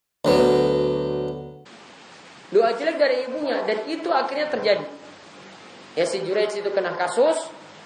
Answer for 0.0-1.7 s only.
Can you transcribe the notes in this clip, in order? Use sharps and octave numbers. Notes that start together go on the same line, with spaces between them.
D2 F#3 B3